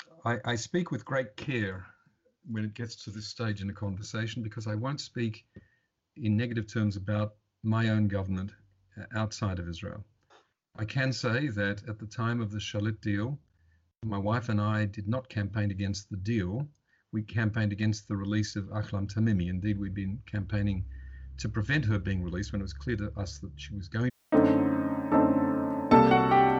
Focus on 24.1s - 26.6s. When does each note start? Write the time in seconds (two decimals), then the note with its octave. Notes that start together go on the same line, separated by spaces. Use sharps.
24.32 F#2 D3 A3 C4 D#4
25.12 F#2 D3 A3 C4 D#4 A4 A5
25.91 C2 C3 G3 A#3 A4 A5
26.11 F#4 F#5
26.31 G4 G5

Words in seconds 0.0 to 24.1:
I, I, speak with great care when it gets to this stage in a conversation because I won't speak in negative terms about my own government uh, outside of Israel. I can say that at the time of the Shalit deal, my wife and I did not campaign against the deal. We campaigned against the release of Ahlam Tamimi. Indeed, we'd been campaigning to prevent her being released when it was clear to us that she was going